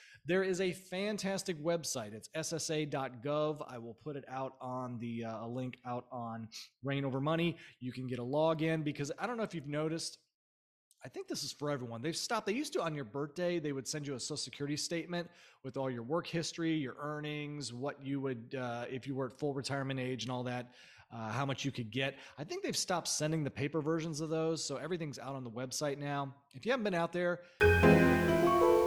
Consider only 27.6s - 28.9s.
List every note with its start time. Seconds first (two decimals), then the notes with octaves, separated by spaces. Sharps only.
27.61 F2 G#4 G6 D#7
27.83 E3 G#3 C4 F4
28.28 E4
28.42 F4 C#6
28.61 A4 B4